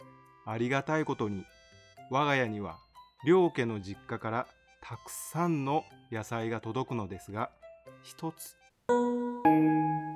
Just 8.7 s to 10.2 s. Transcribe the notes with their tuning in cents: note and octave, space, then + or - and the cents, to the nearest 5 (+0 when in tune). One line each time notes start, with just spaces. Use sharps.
B3 -25 B4 -35
D#3 +5 G#5 +0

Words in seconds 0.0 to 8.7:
ありがたいことに我が家には両家の実家からたくさんの野菜が届くのですが、一つ